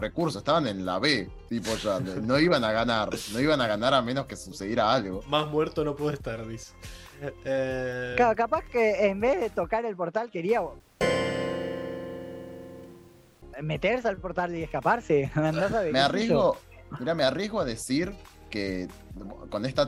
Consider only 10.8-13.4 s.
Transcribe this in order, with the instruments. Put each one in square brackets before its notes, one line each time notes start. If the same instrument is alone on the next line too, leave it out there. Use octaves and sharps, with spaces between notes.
[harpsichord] C2 F#2 F3 D4 B4 C6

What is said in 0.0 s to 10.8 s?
recurso, estaban en la B, tipo ya. No iban a ganar. No iban a ganar a menos que sucediera algo. más muerto no puede estar, dice. Eh, Claro, capaz que en vez de tocar el portal quería